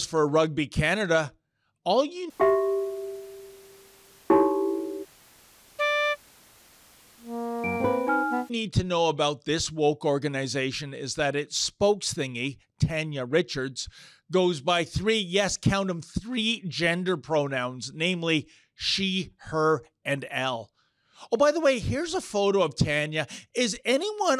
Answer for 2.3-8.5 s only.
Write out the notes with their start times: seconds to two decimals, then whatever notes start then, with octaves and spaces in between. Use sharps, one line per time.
2.40 F#4 G4 E5
4.30 D#4 E4 F#4 G4 A4 C#5
5.79 D5
7.20 A#3
7.64 F#2 D7
7.80 C4 B4
8.07 D#4 G#5 F6
8.31 B3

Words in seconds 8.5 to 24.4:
need to know about this woke organization is that its spokes thingy, Tanya Richards, goes by three, yes, count them, three gender pronouns, namely she, her, and L. Oh, by the way, here's a photo of Tanya. Is anyone